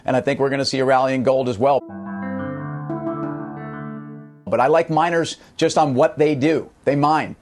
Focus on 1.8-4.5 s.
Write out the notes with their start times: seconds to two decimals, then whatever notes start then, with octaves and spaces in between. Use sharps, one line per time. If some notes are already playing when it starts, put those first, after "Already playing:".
Already playing: E4
1.89 G2
2.06 G2
2.22 C4
2.39 D3
2.56 D2
2.73 D2
2.90 A3 E4
3.07 D3 E4
3.23 D2 D4
3.40 D2
3.57 A3
3.73 D3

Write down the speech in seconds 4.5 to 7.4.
But I like miners just on what they do. They mine.